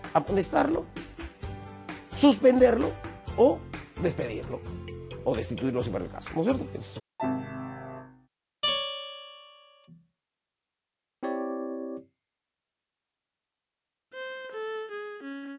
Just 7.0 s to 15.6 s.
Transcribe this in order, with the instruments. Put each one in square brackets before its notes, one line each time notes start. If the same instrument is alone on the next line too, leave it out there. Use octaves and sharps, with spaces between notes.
[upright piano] G#1 C3 E5 A5
[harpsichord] C#5 D5
[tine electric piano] C4 E4 G4 C#5 D5
[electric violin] C5
A4
G#4
C#4